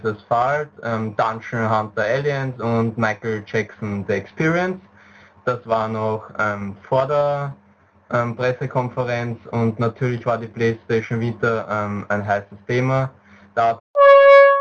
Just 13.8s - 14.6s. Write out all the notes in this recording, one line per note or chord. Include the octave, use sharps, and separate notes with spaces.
C#5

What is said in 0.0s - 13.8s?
Asphalt, ähm, Dungeon Hunter Aliens und Michael Jackson The Experience. Das war noch ähm, vor der ähm, Pressekonferenz und natürlich war die PlayStation Vita ähm, ein heißes Thema. Da hat